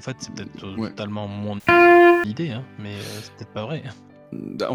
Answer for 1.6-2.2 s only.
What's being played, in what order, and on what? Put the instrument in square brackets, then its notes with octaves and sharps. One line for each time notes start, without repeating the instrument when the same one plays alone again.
[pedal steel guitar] F4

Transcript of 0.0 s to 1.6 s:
fait, c'est peut-être Ouais. totalement mon